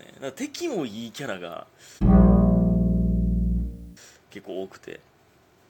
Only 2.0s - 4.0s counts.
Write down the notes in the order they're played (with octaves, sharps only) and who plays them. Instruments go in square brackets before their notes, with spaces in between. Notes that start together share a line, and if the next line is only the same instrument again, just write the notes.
[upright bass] A#1 G3